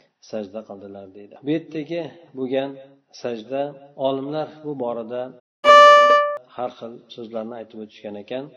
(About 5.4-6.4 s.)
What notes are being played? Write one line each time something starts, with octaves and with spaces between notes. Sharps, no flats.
D5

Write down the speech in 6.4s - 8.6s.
har xil so'zlarni aytib o'tishgan ekan.